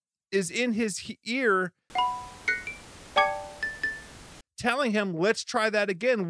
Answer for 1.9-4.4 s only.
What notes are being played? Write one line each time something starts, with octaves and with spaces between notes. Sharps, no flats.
F#5 B5
F#6 A#6 C7 C#7
D7
D5 G5 A5 D6 G#6 C#7
A6
A6